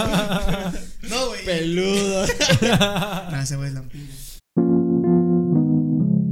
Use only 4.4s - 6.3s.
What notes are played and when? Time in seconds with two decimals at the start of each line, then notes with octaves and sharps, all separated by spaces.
4.57 F3 A#3 C#4 F4
5.04 F3 B3 F4
5.52 D#3 G#3 B3 D#4
6.00 C#3 F3 G#3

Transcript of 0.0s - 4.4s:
No, güey. Peludo. No, ese güey es lampiño.